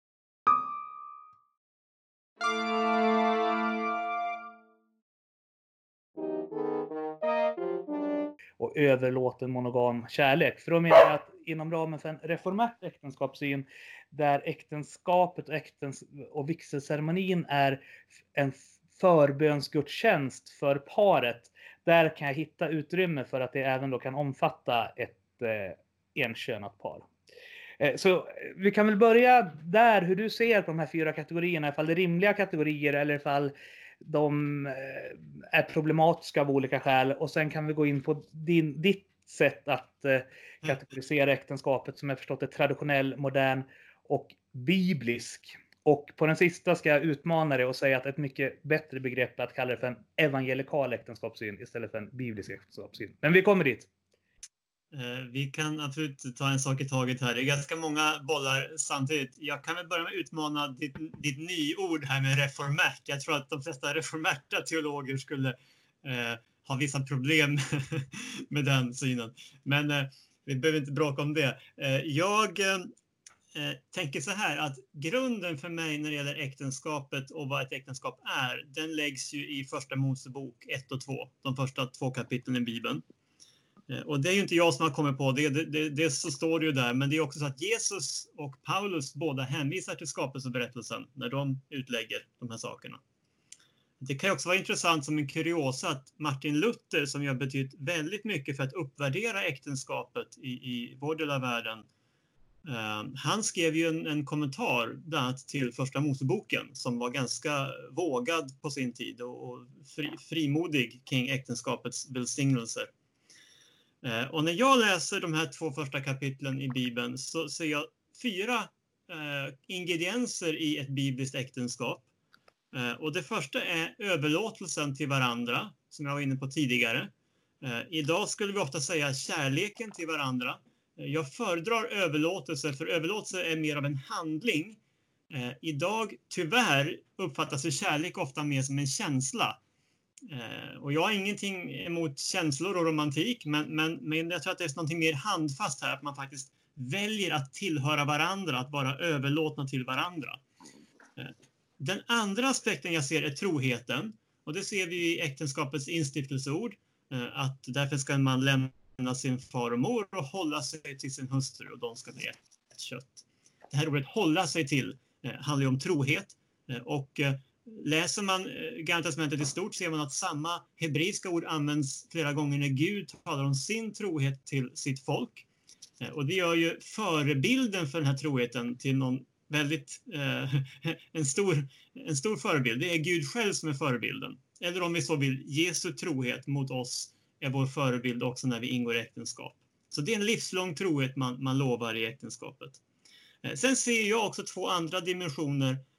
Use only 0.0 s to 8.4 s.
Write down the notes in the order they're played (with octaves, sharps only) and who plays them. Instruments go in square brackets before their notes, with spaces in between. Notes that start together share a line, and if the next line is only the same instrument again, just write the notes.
[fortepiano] D6 D#6
[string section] A3 E4 [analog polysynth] F5 D6
[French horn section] E2 F#3 D#4 G4
D#3 B3 D#4 G#4 A4
D#3
A#3 D#5
F3 F#3 F4 G4
F#2 G3 D4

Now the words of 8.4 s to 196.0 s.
och överlåten monogam kärlek. För då menar jag att inom ramen för en reformärt äktenskapssyn där äktenskapet och, äktens och vigselceremonin är en förbönsgudstjänst för paret där kan jag hitta utrymme för att det även då kan omfatta ett eh, enkönat par. Eh, så eh, vi kan väl börja där hur du ser på de här fyra kategorierna, ifall det är rimliga kategorier eller ifall de eh, är problematiska av olika skäl. Och sen kan vi gå in på din, ditt sätt att eh, kategorisera äktenskapet som jag förstått är traditionell, modern och biblisk. Och på den sista ska jag utmana det och säga att ett mycket bättre begrepp är att kalla det för en evangelikal äktenskapssyn istället för en biblisk äktenskapssyn. Men vi kommer dit. Eh, vi kan absolut ta en sak i taget här. Det är ganska många bollar samtidigt. Jag kan väl börja med att utmana ditt, ditt nyord här med reformärt. Jag tror att de flesta reformärta teologer skulle eh, ha vissa problem med den synen. Men eh, vi behöver inte bråka om det. Eh, jag eh, eh, tänker så här att grunden för mig när det gäller äktenskapet och vad ett äktenskap är, den läggs ju i första Mosebok 1 och 2, de första två kapitlen i Bibeln. Eh, och det är ju inte jag som har kommit på det, det, det, det så står det ju där, men det är också så att Jesus och Paulus båda hänvisar till skapelseberättelsen när de utlägger de här sakerna. Det kan också vara intressant som en kuriosa att Martin Luther, som ju har betytt väldigt mycket för att uppvärdera äktenskapet i, i vår del av världen, Eh, han skrev ju en, en kommentar bland annat till Första Moseboken som var ganska vågad på sin tid och, och fri, frimodig kring äktenskapets välsignelser. Eh, och när jag läser de här två första kapitlen i Bibeln så ser jag fyra eh, ingredienser i ett bibliskt äktenskap. Eh, och det första är överlåtelsen till varandra, som jag var inne på tidigare. Eh, idag skulle vi ofta säga kärleken till varandra. Eh, jag föredrar överlåtelse, för överlåtelse är mer av en handling. Eh, idag, tyvärr, uppfattas ju kärlek ofta mer som en känsla. Eh, och jag har ingenting emot känslor och romantik, men, men, men jag tror att det är något mer handfast här, att man faktiskt väljer att tillhöra varandra, att vara överlåtna till varandra. Eh, den andra aspekten jag ser är troheten. Och det ser vi i äktenskapets instiftelseord. Eh, att därför ska en man lämna sin far och mor och hålla sig till sin hustru och de ska bli ett kött. Det här ordet hålla sig till eh, handlar ju om trohet. Eh, och eh, läser man eh, Gamla testamentet i stort ser man att samma hebreiska ord används flera gånger när Gud talar om sin trohet till sitt folk. Eh, och det gör ju förebilden för den här troheten till någon väldigt, eh, en, stor, en stor förebild. Det är Gud själv som är förebilden. Eller om vi så vill, Jesu trohet mot oss är vår förebild också när vi ingår i äktenskap. Så det är en livslång trohet man, man lovar i äktenskapet. Eh, sen ser jag också två andra dimensioner